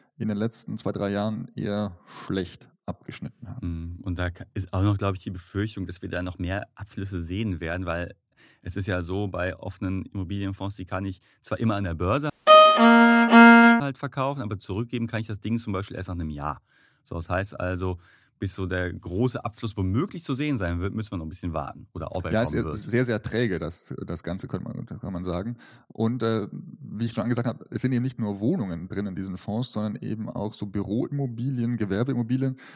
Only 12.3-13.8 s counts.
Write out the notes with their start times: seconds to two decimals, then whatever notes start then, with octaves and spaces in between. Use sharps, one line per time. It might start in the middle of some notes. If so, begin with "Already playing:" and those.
12.47 D#5
12.80 A#3
13.30 A#3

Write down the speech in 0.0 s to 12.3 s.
in den letzten zwei, drei Jahren eher schlecht abgeschnitten haben. Mm, und da ist auch noch, glaube ich, die Befürchtung, dass wir da noch mehr Abflüsse sehen werden, weil es ist ja so, bei offenen Immobilienfonds, die kann ich zwar immer an der Börse